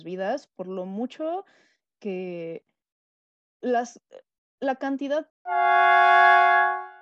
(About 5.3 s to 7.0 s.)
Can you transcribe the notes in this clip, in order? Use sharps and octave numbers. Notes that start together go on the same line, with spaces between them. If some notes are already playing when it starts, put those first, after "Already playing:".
F#4 F5 G#5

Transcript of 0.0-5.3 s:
vidas, por lo mucho que las, la cantidad